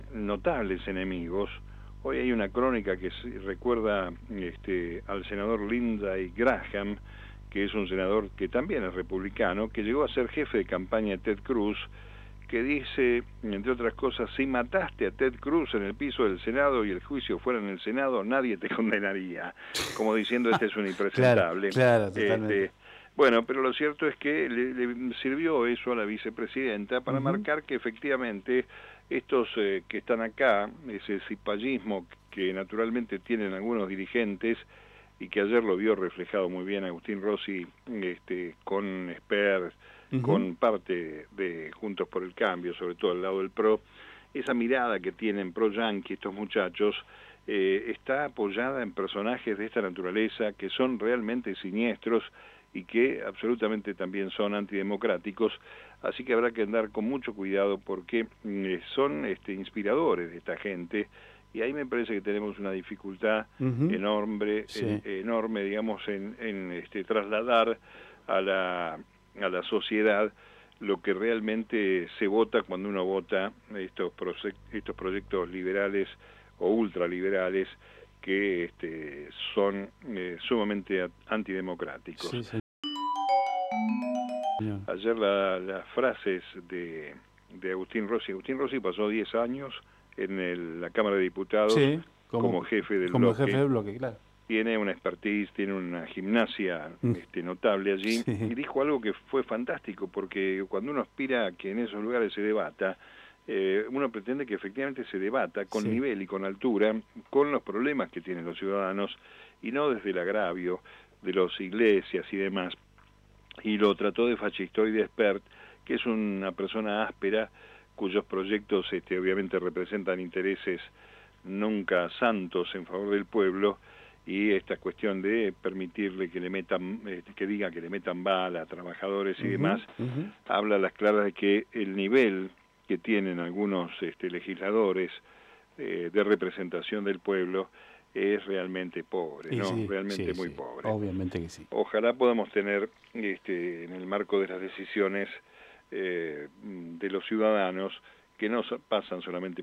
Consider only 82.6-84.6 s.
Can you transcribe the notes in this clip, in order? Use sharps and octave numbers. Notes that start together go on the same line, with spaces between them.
D4
B5
G5
C#5
F#5
A3
B3
D#5
F#5
D#5
G5